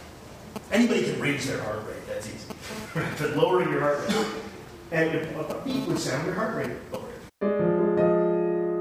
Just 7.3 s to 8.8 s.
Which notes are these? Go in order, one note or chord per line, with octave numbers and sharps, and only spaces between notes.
G#3 D5
F3
G#3
F3 D#5